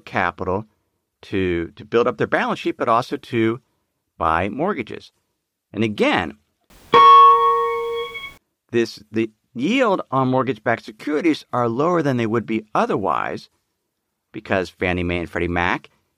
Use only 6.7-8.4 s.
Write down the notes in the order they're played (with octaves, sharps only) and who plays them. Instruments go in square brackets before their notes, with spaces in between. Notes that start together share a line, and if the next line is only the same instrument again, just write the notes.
[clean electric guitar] A#4 [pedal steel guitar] C#6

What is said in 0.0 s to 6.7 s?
capital to, to build up their balance sheet, but also to buy mortgages? And again,